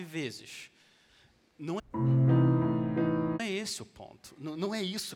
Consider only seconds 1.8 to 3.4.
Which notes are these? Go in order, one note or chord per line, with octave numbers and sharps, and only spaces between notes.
A2 C3
E3 B3 D#4
A2
E3 B3 D#4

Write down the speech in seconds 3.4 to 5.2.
é esse o ponto. Não, não é isso